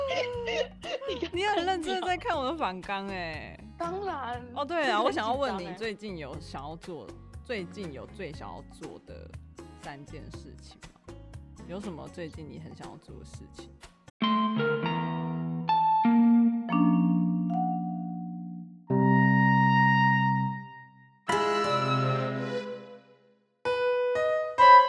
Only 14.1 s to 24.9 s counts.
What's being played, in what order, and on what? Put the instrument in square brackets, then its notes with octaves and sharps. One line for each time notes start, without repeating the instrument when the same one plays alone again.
[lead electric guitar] A3 C6
D2 A#4
E2 A#5
A5
A#3
[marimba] F3 A#3 C#4 D4
F5 F#5
[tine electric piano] C3 G3 [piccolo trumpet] A#5
[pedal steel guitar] G#3 F4 B5 [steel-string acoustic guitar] E4 G#4 [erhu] E6 [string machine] F#6
[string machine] C3 [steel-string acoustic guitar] D5
[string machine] B4
[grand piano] B4
D#5
[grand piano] C5 C#5 [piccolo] B5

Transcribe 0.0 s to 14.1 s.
你很认真的在看我的反纲哎。当然。哦，对啊， 我想要问你最近有想要做，最近有最想要做的。三件事情吗？有什么最近你很想要做的事情？